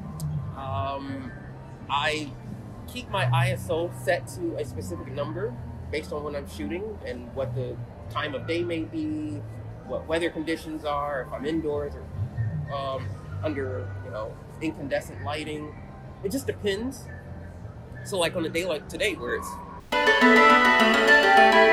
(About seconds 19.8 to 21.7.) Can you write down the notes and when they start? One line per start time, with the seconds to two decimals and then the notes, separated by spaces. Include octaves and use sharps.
19.92 D4 B4
20.07 A4 C#5
20.21 B3 E5
20.36 D4 E5
20.50 B3
20.65 F#4
20.80 A3
20.94 C#4
21.07 D4 A5
21.23 G4
21.37 A3
21.52 E4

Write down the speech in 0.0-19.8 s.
Um, I keep my ISO set to a specific number based on when I'm shooting and what the time of day may be, what weather conditions are, if I'm indoors or um, under, you know, incandescent lighting. It just depends. So, like on a day like today, where it's